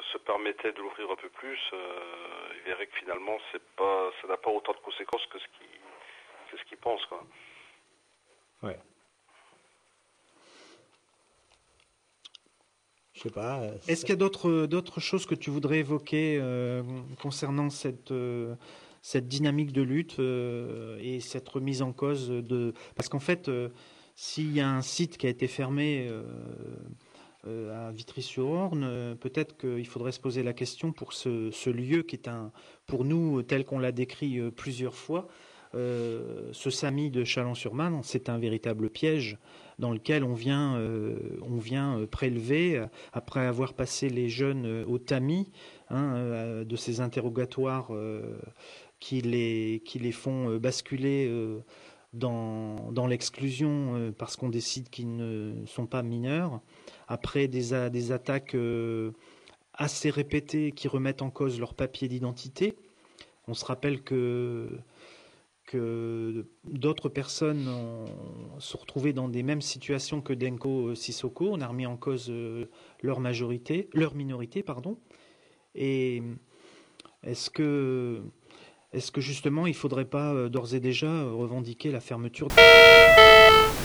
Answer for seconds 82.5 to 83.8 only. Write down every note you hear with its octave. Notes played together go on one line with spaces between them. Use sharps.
A#4 E5
A4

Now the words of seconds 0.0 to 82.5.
se permettaient de l'ouvrir un peu plus, euh, ils verraient que finalement, c'est pas, ça n'a pas autant de conséquences que ce qu'ils, ce qu'ils pensent, quoi. Ouais. Je sais pas. Euh, Est-ce qu'il y a d'autres d'autres choses que tu voudrais évoquer concernant cette cette dynamique de lutte et cette remise en cause de parce qu'en fait s'il y a un site qui a été fermé euh, euh, à Vitry-sur-Orne, euh, peut-être qu'il faudrait se poser la question pour ce, lieu qui est un, pour nous, tel qu'on l'a décrit plusieurs fois, ce SAMI de Chalon-sur-Marne, c'est un véritable piège dans lequel on vient, on vient prélever, après avoir passé les jeunes au tamis hein, de ces interrogatoires qui, les, qui les font basculer dans, l'exclusion euh, parce qu'on décide qu'ils ne sont pas mineurs, après des, attaques euh, assez répétées qui remettent en cause leur papier d'identité. On se rappelle que d'autres personnes ont, sont retrouvées dans des mêmes situations que Denko Sissoko. On a remis en cause euh, leur majorité, leur minorité, pardon. Et est-ce que est-ce que justement, il faudrait pas euh, d'ores et déjà euh, revendiquer la fermeture